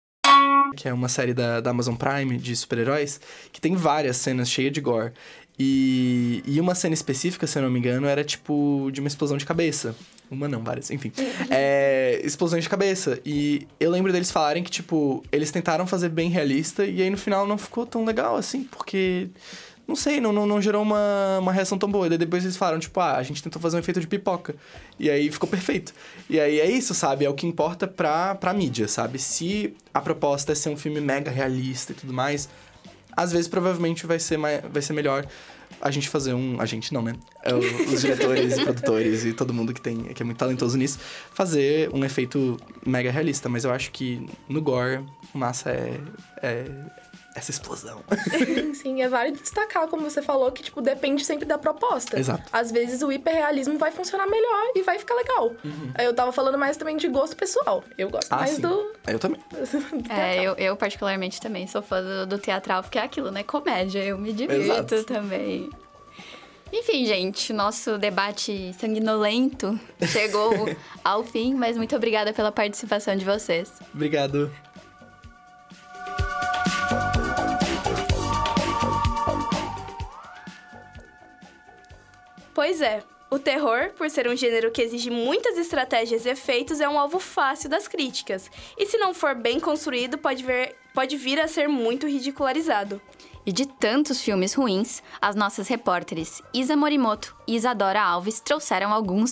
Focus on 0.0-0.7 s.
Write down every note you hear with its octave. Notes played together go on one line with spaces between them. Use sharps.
C#4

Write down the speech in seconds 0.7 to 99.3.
Que é uma série da, da Amazon Prime de super-heróis, que tem várias cenas cheias de gore. E, e uma cena específica, se eu não me engano, era tipo de uma explosão de cabeça. Uma não, várias, enfim. é, explosões de cabeça. E eu lembro deles falarem que, tipo, eles tentaram fazer bem realista e aí no final não ficou tão legal assim, porque. Não sei, não, não, não gerou uma, uma reação tão boa. E daí depois eles falaram, tipo, ah, a gente tentou fazer um efeito de pipoca. E aí ficou perfeito. E aí é isso, sabe? É o que importa pra, pra mídia, sabe? Se a proposta é ser um filme mega realista e tudo mais, às vezes provavelmente vai ser, mais, vai ser melhor a gente fazer um. A gente não, né? É os diretores e produtores e todo mundo que tem que é muito talentoso nisso, fazer um efeito mega realista. Mas eu acho que no gore, massa é, é essa explosão. Sim, sim, é válido destacar, como você falou, que, tipo, depende sempre da proposta. Exato. Às vezes o hiperrealismo vai funcionar melhor e vai ficar legal. Uhum. Eu tava falando mais também de gosto pessoal. Eu gosto ah, mais sim. do. Eu também. é, eu, eu particularmente também sou fã do, do, teatral, porque é aquilo, né? Comédia. Eu me divirto Exato. também. Enfim, gente, nosso debate sanguinolento chegou ao fim, mas muito obrigada pela participação de vocês. Obrigado. Pois é. O terror, por ser um gênero que exige muitas estratégias e efeitos, é um alvo fácil das críticas. E se não for bem construído, pode, ver, pode vir a ser muito ridicularizado. E de tantos filmes ruins, as nossas repórteres Isa Morimoto e Isadora Alves trouxeram alguns